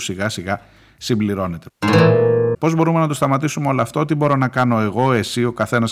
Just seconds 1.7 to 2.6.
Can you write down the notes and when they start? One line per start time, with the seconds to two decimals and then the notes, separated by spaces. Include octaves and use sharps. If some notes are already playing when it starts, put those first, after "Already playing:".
1.82 G#2
1.88 A2
1.93 E3
1.98 A#2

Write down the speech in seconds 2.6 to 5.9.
Πώς μπορούμε να το σταματήσουμε όλο αυτό, τι μπορώ να κάνω εγώ, εσύ, ο καθένας